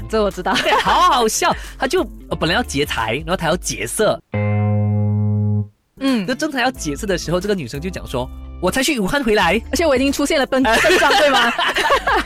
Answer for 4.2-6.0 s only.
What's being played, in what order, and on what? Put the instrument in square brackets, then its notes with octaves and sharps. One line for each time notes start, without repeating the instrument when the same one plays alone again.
[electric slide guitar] G#2 C5